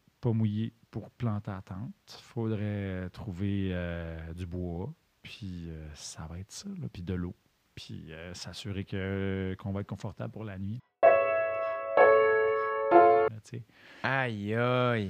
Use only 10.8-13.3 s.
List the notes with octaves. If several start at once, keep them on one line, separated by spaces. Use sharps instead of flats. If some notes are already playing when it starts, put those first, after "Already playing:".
C#5 E5
A4 C#5
F4 A4